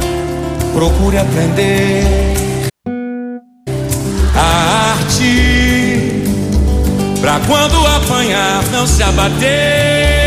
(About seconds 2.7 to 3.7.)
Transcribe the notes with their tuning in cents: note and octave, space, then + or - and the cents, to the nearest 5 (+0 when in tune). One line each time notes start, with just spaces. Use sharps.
B3 -20